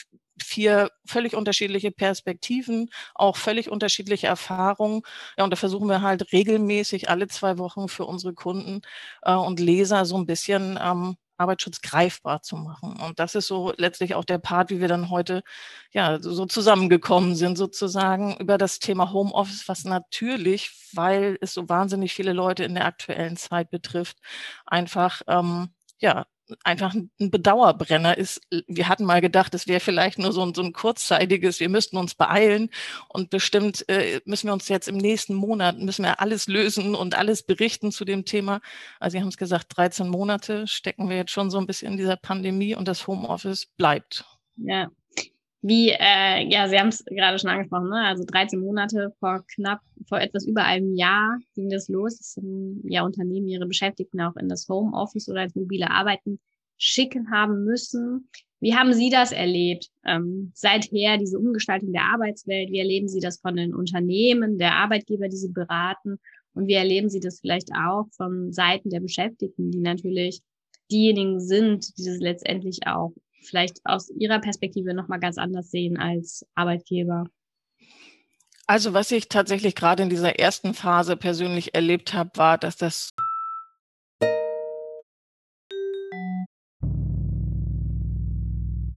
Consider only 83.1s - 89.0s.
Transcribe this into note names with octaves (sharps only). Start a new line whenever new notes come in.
E6
A#4 D#5
G4
G4
F#3
B1 G#2 C#3 E3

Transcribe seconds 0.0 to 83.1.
vier völlig unterschiedliche Perspektiven, auch völlig unterschiedliche Erfahrungen. Ja, und da versuchen wir halt regelmäßig alle zwei Wochen für unsere Kunden äh, und Leser so ein bisschen ähm, Arbeitsschutz greifbar zu machen. Und das ist so letztlich auch der Part, wie wir dann heute ja so zusammengekommen sind, sozusagen über das Thema Homeoffice, was natürlich, weil es so wahnsinnig viele Leute in der aktuellen Zeit betrifft, einfach ähm, ja einfach ein Bedauerbrenner ist. Wir hatten mal gedacht, es wäre vielleicht nur so ein, so ein kurzzeitiges, wir müssten uns beeilen und bestimmt äh, müssen wir uns jetzt im nächsten Monat, müssen wir alles lösen und alles berichten zu dem Thema. Also Sie haben es gesagt, 13 Monate stecken wir jetzt schon so ein bisschen in dieser Pandemie und das Homeoffice bleibt. Ja, wie, äh, ja, Sie haben es gerade schon angesprochen, ne? also 13 Monate vor knapp, vor etwas über einem Jahr ging das los, dass ja Unternehmen ihre Beschäftigten auch in das Homeoffice oder als mobile Arbeiten schicken haben müssen. Wie haben Sie das erlebt? Ähm, seither diese Umgestaltung der Arbeitswelt, wie erleben Sie das von den Unternehmen, der Arbeitgeber, die Sie beraten? Und wie erleben Sie das vielleicht auch von Seiten der Beschäftigten, die natürlich diejenigen sind, die das letztendlich auch vielleicht aus Ihrer Perspektive nochmal ganz anders sehen als Arbeitgeber? Also was ich tatsächlich gerade in dieser ersten Phase persönlich erlebt habe, war, dass das